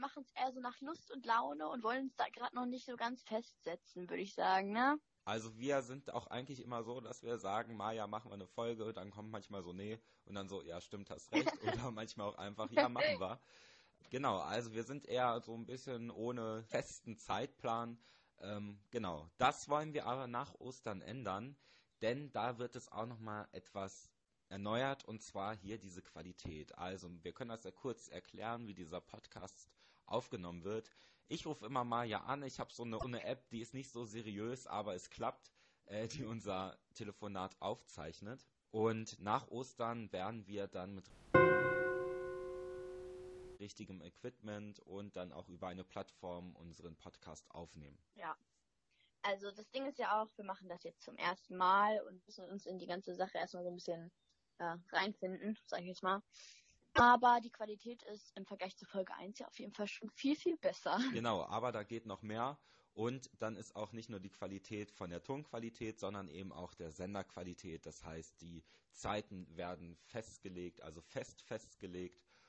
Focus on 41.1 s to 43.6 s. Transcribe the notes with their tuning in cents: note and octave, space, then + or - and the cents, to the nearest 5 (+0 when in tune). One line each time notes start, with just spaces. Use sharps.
F#4 -10 C5 +0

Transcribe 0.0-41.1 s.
machen es eher so nach Lust und Laune und wollen uns da gerade noch nicht so ganz festsetzen, würde ich sagen, ne? Also wir sind auch eigentlich immer so, dass wir sagen, Maja, machen wir eine Folge, dann kommt manchmal so, nee, und dann so, ja, stimmt, hast recht, oder manchmal auch einfach, ja, machen wir. Genau, also wir sind eher so ein bisschen ohne festen Zeitplan. Ähm, genau, das wollen wir aber nach Ostern ändern, denn da wird es auch nochmal etwas erneuert und zwar hier diese Qualität. Also wir können das ja kurz erklären, wie dieser Podcast aufgenommen wird. Ich rufe immer mal ja an, ich habe so eine, eine App, die ist nicht so seriös, aber es klappt, äh, die unser Telefonat aufzeichnet. Und nach Ostern werden wir dann mit